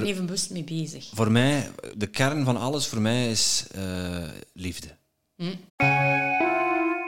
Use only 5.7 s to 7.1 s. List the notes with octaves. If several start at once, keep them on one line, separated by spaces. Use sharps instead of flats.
C#3 C#4 F#5 G#5 C#7 D#7
E4 F4